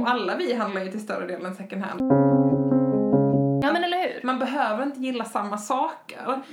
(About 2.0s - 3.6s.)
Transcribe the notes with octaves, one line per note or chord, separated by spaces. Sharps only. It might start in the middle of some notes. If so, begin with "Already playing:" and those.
Already playing: C4
C#3
C4
C#3
C4
G#3
C#3
C#3